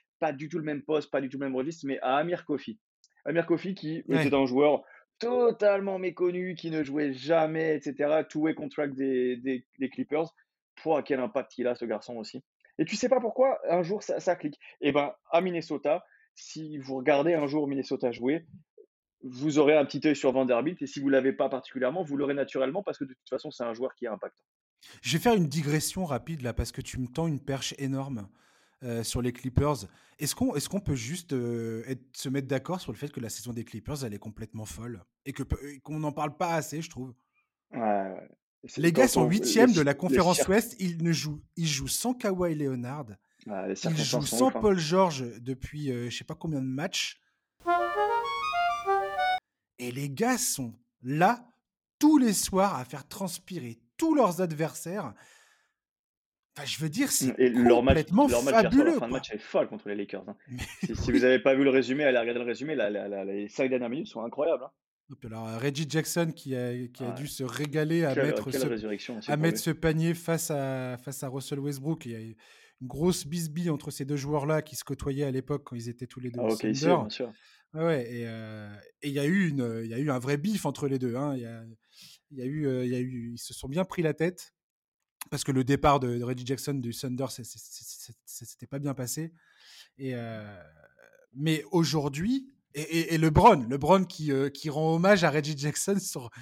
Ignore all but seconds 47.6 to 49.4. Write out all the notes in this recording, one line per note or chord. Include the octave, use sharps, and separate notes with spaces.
F4
D5
G#4
A#4
C#6
D#6
F5
D6
G4
D5
F#5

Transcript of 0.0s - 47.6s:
pas du tout le même poste, pas du tout le même registre, mais à Amir Kofi. Amir Kofi qui était un joueur totalement méconnu, qui ne jouait jamais, etc. Two-way contract des, des, Clippers. Quel impact il a ce garçon aussi. Et tu sais pas pourquoi, un jour ça, ça clique. Et eh ben à Minnesota, si vous regardez un jour Minnesota jouer, vous aurez un petit œil sur Vanderbilt et si vous l'avez pas particulièrement, vous l'aurez naturellement parce que de toute façon, c'est un joueur qui est impactant. Je vais faire une digression rapide là parce que tu me tends une perche énorme euh, sur les Clippers. Est-ce qu'on est qu'on peut juste euh, se mettre d'accord sur le fait que la saison des Clippers elle est complètement folle? Et qu'on n'en parle pas assez, je trouve. Les gars sont huitièmes de la conférence Ouest. Ils ne jouent, ils jouent sans Kawhi Leonard. ils jouent sans hein. Paul George depuis euh, je sais pas combien de matchs.